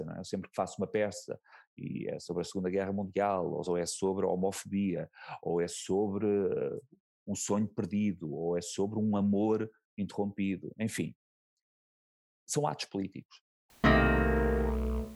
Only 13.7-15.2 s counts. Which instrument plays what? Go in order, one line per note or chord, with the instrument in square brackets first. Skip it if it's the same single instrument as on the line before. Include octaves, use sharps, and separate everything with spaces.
[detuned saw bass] B1 [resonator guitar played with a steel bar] C3 D#3 A#3 [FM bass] A3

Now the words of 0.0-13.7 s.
Não é? Eu sempre que faço uma peça e é sobre a Segunda Guerra Mundial, ou é sobre a homofobia, ou é sobre uh, um sonho perdido, ou é sobre um amor interrompido, enfim. São atos políticos.